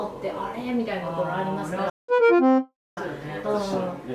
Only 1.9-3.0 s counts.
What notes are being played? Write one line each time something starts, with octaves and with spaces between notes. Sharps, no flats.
B4
A#4
F4
C4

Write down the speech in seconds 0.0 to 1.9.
あってあれ？みたいなところありますから。